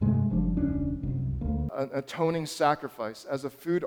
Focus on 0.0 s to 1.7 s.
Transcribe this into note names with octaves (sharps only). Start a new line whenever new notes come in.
G2 C3 G#3 A3
F#1 F3 G3 D4
E1 C#2 C#4 D4
C2 F#2
D2 A#3